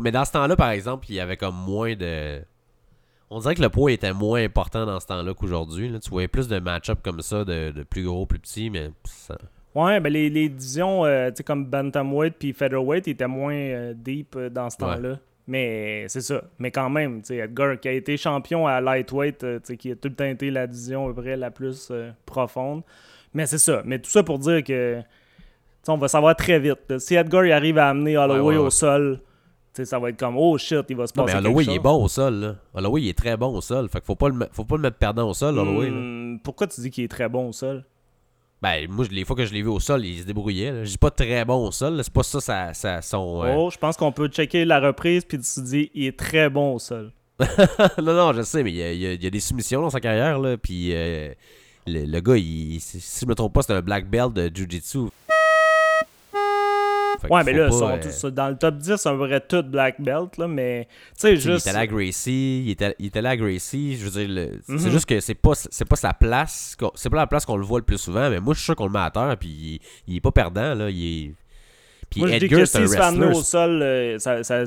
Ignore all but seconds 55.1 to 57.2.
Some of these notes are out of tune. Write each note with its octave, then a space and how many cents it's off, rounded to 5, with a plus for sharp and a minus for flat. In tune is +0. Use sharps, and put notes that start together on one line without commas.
D#5 +40
G#4 -30